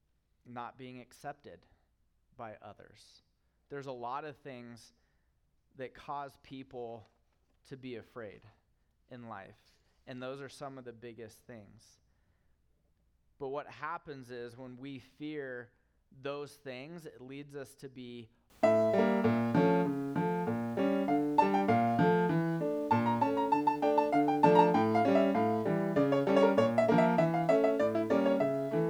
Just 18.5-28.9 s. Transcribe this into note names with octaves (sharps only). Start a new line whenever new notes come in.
A2 E5
G3 A#3
A#2
F3 A3 C#4
C#3
F3 A3
A#2
G3 C#4
D3 F5
G3 D4 A5
G5
A#2 F5
F3 A3
E3
A3 D4
A#2 A5
A#5
A3 C#4 A5
A#5
D3 A5
A5
A3 D4 G5
A5
D3 F5
G5
F3 A3 D4 A5
A#5
A5
A2 G5
F5
G3 C#4
E5
A2 F5
E3 G3
C#3 D5
C#5
G3 C#4 A4
C#5
A#4
A#2 C#5
E5
F3 A#3
E5
E3 E5
F5
A3 C#4 E5
E5
A2 D5
E4
G3 A#3 C#4 D5
C#5
C#3 E5
E3 A3